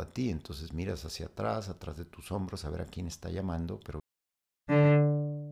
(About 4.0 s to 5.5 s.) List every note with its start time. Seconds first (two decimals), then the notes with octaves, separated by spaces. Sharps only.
4.69 D3